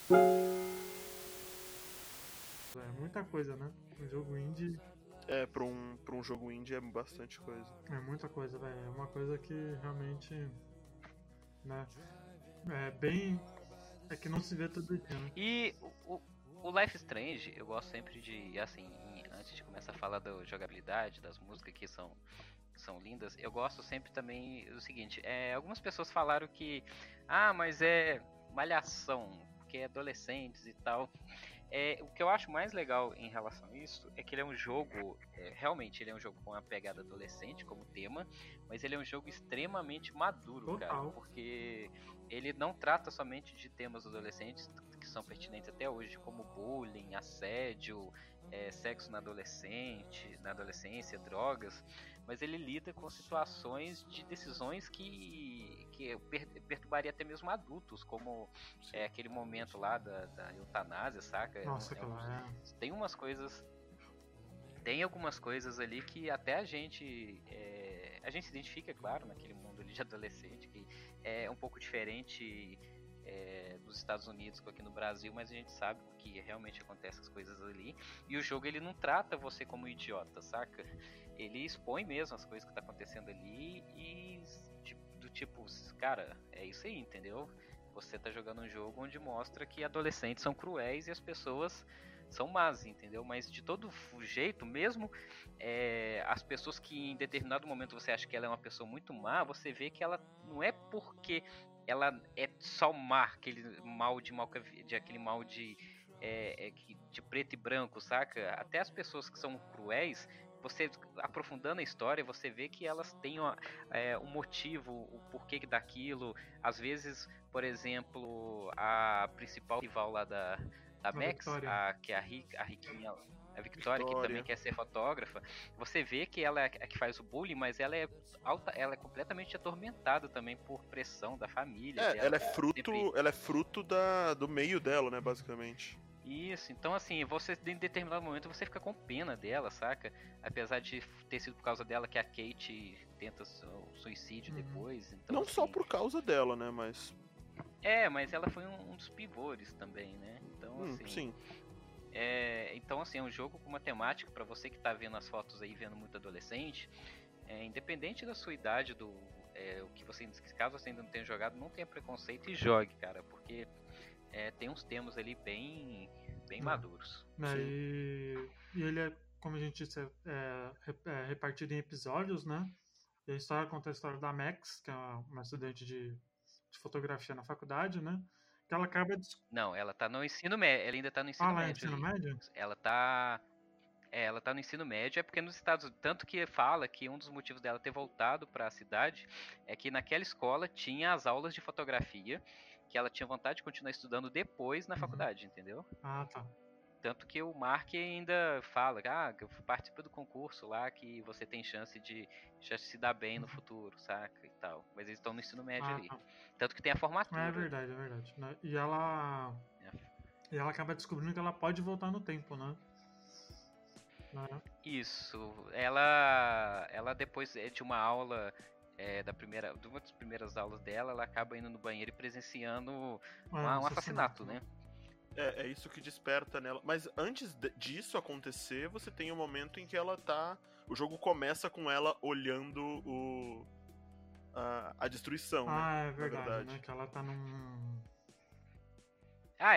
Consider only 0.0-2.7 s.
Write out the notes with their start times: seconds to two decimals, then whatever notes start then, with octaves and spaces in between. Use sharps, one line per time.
0.10 F#3 G#4 F5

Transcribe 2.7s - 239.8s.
velho. Muita coisa, né? Um jogo indie É, pra um, pra um jogo indie é bastante coisa. é muita coisa, velho. É uma coisa que realmente. Né? É bem. É que não se vê todo dia, né? E o, o- Life Strange, eu gosto sempre de, assim, antes de começar a falar da jogabilidade, das músicas que são, que são lindas, eu gosto sempre também do seguinte, é, algumas pessoas falaram que, ah, mas é malhação, porque é adolescentes e tal. É, o que eu acho mais legal em relação a isso é que ele é um jogo, é, realmente ele é um jogo com uma pegada adolescente como tema, mas ele é um jogo extremamente maduro, cara, Total. porque ele não trata somente de temas adolescentes que são pertinentes até hoje, como bullying, assédio, é, sexo na adolescente, na adolescência, drogas, mas ele lida com situações de decisões que, que per, perturbaria até mesmo adultos, como é, aquele momento lá da, da eutanásia, saca? É um- Nossa, é cara. É. tem umas coisas tem algumas coisas ali que até a gente é, a gente se identifica claro naquele mundo ali de adolescente que é um pouco diferente é, dos Estados Unidos com aqui no Brasil mas a gente sabe que realmente acontece as coisas ali e o jogo ele não trata você como um idiota saca ele expõe mesmo as coisas que tá acontecendo ali e tipo, do tipo cara é isso aí entendeu você tá jogando um jogo onde mostra que adolescentes são cruéis e as pessoas são más, entendeu? Mas de todo jeito, mesmo é, as pessoas que em determinado momento você acha que ela é uma pessoa muito má, você vê que ela não é porque ela é só má, aquele mal de mal de aquele mal de é, é, de preto e branco, saca? Até as pessoas que são cruéis, você aprofundando a história, você vê que elas têm uma, é, um motivo, o porquê que daquilo. Às vezes, por exemplo, a principal rival lá da, da A Max, a, que é a, Ri- a Riquinha, a Victoria, que Victoria. também quer ser fotógrafa, você vê que ela é a que faz o bullying, mas ela é alta, ela é completamente atormentada também por pressão da família. É, dela, ela é sempre- fruto, ela é fruto da, do meio dela, né, basicamente. Isso, então assim, você em determinado momento você fica com pena dela, saca? Apesar de ter sido por causa dela que a Kate tenta o suicídio Uhum. depois. Então, Não assim, só por causa dela, né, mas... É, mas ela foi um, um dos pivôs também, né? Então, Hum, assim. sim. É, então, assim, é um jogo com uma temática pra você que tá vendo as fotos aí, vendo muito adolescente. é, independente da sua idade, do é, o que você, caso você ainda não tenha jogado, não tenha preconceito e jogue, cara, porque é, tem uns temas ali bem, bem Não. maduros. Sim. E, e ele é, como a gente disse, é, é, é repartido em episódios, né? E a história conta a história da Max, que é uma estudante de, de fotografia na faculdade, né? Que ela acaba de Não, ela tá no ensino médio, ela ainda tá no ensino Ah, lá, médio. ensino ali. médio? Ela tá. É, ela tá no ensino médio, é porque nos Estados tanto que fala que um dos motivos dela ter voltado para a cidade é que naquela escola tinha as aulas de fotografia, que ela tinha vontade de continuar estudando depois na Uhum. faculdade, entendeu? Ah, tá. Tanto que o Mark ainda fala, ah, participa do concurso lá que você tem chance de já se dar bem no futuro, saca? E tal. Mas eles estão no ensino médio Ah, ali. tá. Tanto que tem a formatura. É verdade, é verdade. né? E ela. É. E ela acaba descobrindo que ela pode voltar no tempo, né? Né? Isso. Ela, ela depois é, de uma aula é, da primeira, de uma das primeiras aulas dela, ela acaba indo no banheiro e presenciando É, uma- um assassinato, né? É, é isso que desperta nela. Mas antes de- disso acontecer, você tem o momento em que ela tá. O jogo começa com ela olhando o. A, a destruição, né? Ah, é verdade, verdade. né? Que ela tá num. Ah,